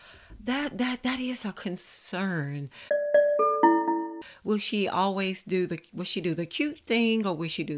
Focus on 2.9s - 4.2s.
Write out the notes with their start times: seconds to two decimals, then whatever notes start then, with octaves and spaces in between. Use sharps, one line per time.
2.91 D5
3.14 D5
3.39 A4
3.63 E4
3.88 E4